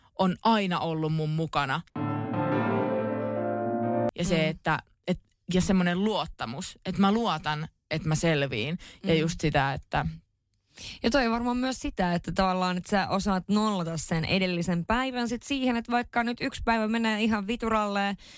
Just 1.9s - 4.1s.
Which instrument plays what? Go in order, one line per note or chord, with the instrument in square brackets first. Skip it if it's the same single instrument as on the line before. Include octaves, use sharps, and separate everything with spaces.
[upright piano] A2 [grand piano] D3
[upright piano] A2
[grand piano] D3 F3
[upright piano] A2 [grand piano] G3 A#3
[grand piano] A3 C4
[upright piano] A2
[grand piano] A3 C4
[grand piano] A3 C4 [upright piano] D4
[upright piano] F4
A#2
[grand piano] C4 D#4
[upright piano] D4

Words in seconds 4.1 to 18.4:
Ja se, mm. että, et, ja semmoinen luottamus, että mä luotan, että mä selviin. Mm. Ja just sitä, että ja toi varmaan myös sitä, että tavallaan että sä osaat nollata sen edellisen päivän sit siihen, että vaikka nyt yksi päivä menee ihan vituralle,